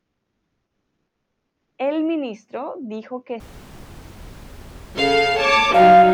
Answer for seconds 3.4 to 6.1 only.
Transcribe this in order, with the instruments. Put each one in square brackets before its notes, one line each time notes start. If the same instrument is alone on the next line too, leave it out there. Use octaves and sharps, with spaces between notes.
[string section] C#3 A4 F5
C#5 A5 D6
[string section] F#3 G3 D#4 [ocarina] F5